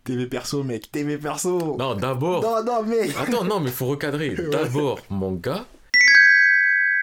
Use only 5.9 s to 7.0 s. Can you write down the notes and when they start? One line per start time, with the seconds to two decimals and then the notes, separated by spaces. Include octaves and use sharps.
5.94 B6
6.01 C#7
6.08 G#6
6.15 G6